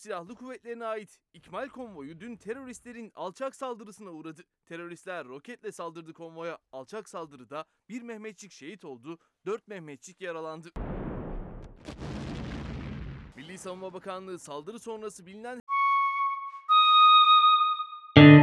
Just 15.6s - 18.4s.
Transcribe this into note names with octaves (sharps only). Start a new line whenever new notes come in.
C#6
D#6
D3 D#5